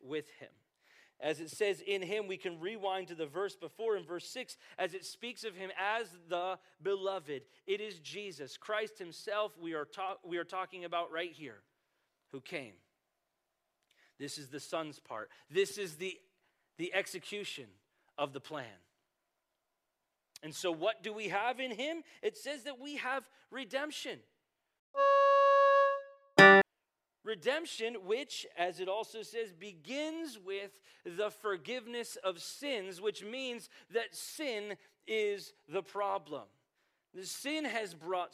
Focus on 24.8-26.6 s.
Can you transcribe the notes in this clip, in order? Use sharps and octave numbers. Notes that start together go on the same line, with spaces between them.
C#5
G3 D4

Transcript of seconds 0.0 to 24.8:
with Him. As it says in Him, we can rewind to the verse before in verse 6 as it speaks of Him as the beloved. It is Jesus, Christ Himself, we are, ta- we are talking about right here, who came. This is the Son's part. This is the, the execution of the plan. And so, what do we have in him? It says that we have redemption.